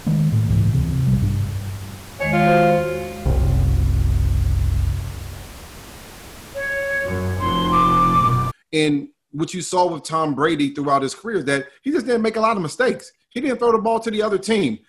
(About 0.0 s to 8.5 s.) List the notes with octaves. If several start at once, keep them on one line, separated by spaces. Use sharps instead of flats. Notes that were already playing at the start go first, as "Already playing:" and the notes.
D#3 G#3 A#3
A2
C#2 G#2 C#3 E3
E2 C3
A#1 G3
G2 D4
E2 D#3 G#3 C#5
F4
F#4 C5
F#1 C2
C#5
F#2
F1 C6
D6
F#2 B2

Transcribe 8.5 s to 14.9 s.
And what you saw with Tom Brady throughout his career is that he just didn't make a lot of mistakes. He didn't throw the ball to the other team.